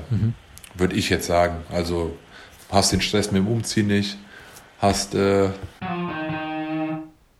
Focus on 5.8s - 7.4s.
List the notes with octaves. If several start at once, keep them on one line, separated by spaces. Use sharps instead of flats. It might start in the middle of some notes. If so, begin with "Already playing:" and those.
F#3
F3
D#3
D#3